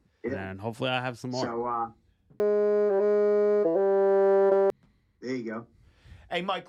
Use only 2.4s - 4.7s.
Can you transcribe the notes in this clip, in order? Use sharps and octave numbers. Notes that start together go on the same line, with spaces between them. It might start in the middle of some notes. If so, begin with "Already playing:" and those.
Already playing: G#3
G3
G#3
E3
G3
G3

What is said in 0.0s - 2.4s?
yeah. And hopefully I have some more. So uh,